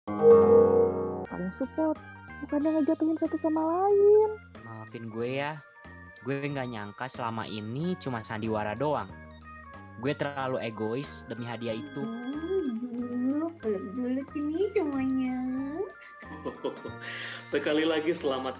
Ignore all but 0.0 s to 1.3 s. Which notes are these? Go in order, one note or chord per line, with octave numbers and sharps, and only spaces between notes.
G#2
D#3
F#2
B2